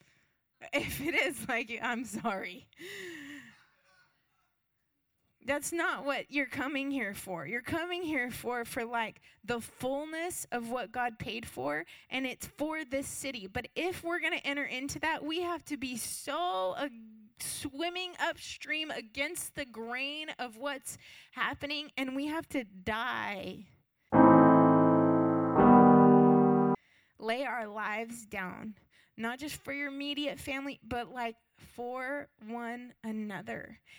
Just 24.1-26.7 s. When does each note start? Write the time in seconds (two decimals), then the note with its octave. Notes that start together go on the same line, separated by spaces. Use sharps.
24.12 A2 E3 A3 C4 D#4
25.56 D#3 G3 B3